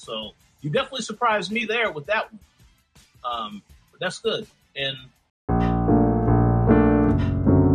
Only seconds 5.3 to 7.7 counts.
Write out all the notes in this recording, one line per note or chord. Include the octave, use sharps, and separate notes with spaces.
A#1
A#2 A3 D4
A#1
A#2 A3 D4
F#1
F#2 D3 F#3 C4